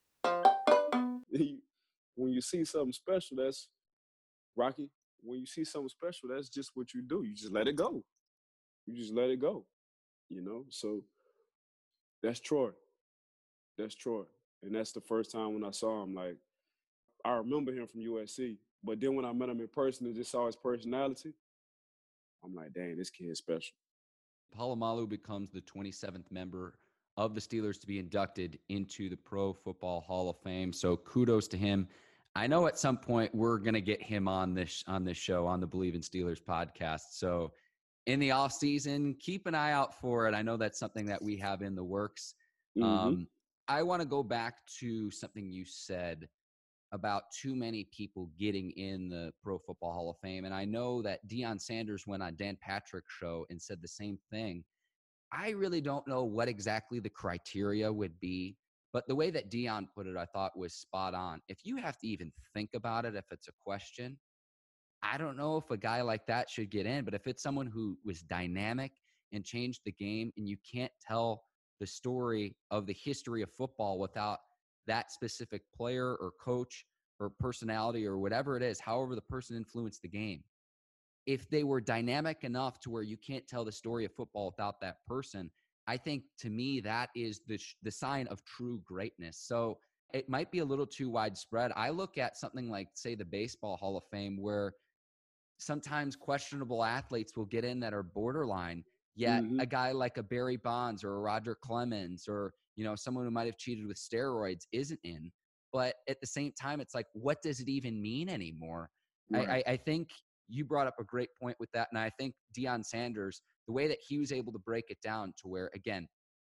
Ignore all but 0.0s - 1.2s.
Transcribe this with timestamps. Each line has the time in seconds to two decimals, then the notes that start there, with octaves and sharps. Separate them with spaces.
0.24 F3
0.45 G5
0.67 D4 B4
0.92 B3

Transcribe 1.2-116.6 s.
when you see something special, that's Rocky when you see something special, that's just what you do. You just let it go. You just let it go. You know? So that's Troy. That's Troy. And that's the first time when I saw him, like, I remember him from USC. But then when I met him in person and just saw his personality, I'm like, dang, this kid's special. Polamalu becomes the 27th member of the Steelers to be inducted into the Pro Football Hall of Fame. So kudos to him. I know at some point we're going to get him on this on this show on the Believe in Steelers podcast. So in the off season, keep an eye out for it. I know that's something that we have in the works. Mm-hmm. Um, I want to go back to something you said about too many people getting in the Pro Football Hall of Fame, and I know that Deion Sanders went on Dan Patrick's show and said the same thing. I really don't know what exactly the criteria would be but the way that Deion put it, I thought was spot on. If you have to even think about it, if it's a question, I don't know if a guy like that should get in. But if it's someone who was dynamic and changed the game, and you can't tell the story of the history of football without that specific player or coach or personality or whatever it is, however the person influenced the game. If they were dynamic enough to where you can't tell the story of football without that person, I think to me that is the the sign of true greatness. So it might be a little too widespread. I look at something like say the baseball Hall of Fame where sometimes questionable athletes will get in that are borderline yet mm-hmm. a guy like a Barry Bonds or a Roger Clemens or you know someone who might have cheated with steroids isn't in but at the same time it's like what does it even mean anymore right. I, I, I think you brought up a great point with that and I think Deion Sanders the way that he was able to break it down to where, again,